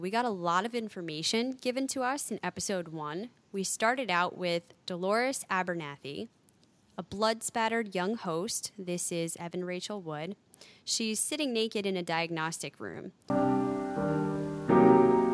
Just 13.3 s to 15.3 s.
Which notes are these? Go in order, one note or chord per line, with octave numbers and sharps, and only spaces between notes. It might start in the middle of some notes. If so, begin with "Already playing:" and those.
Already playing: C3 G3 D4 G4
D#3 G3 D4
C3 F#3 A#3 D#4 G4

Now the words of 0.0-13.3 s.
We got a lot of information given to us in episode one. We started out with Dolores Abernathy, a blood spattered young host. This is Evan Rachel Wood. She's sitting naked in a diagnostic room.